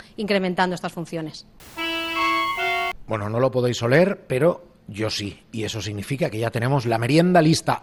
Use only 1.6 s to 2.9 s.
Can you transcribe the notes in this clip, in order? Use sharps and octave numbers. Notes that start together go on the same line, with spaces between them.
E4 A#5 F#7
A#5 C#6 C7
F#4 F5 C7 E7 G7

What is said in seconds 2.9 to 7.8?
Bueno, no lo podéis oler, pero yo sí, y eso significa que ya tenemos la merienda lista.